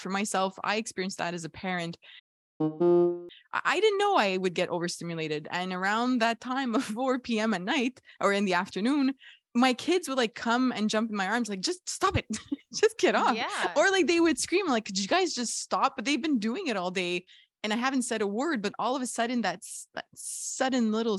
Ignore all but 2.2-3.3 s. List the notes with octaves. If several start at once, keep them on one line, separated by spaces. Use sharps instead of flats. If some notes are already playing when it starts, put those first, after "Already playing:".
D#3
F3